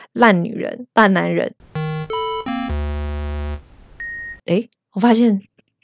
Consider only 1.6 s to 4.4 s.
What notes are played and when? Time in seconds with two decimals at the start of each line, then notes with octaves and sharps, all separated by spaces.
1.75 D#3
2.10 A4 B5
2.46 A#3 C4
2.70 D2
4.00 A#6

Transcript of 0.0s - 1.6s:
烂女人、烂男人。